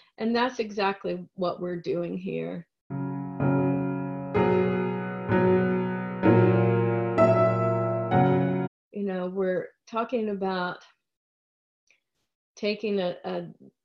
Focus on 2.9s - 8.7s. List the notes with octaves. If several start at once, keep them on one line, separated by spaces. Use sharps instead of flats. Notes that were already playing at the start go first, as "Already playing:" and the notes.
Already playing: C#3 F#3
C#3 F#3
B2 F#3 G#4
B2 F#3
A#2 F#3
A#2 F#3 E5
C#3 F#3 F#5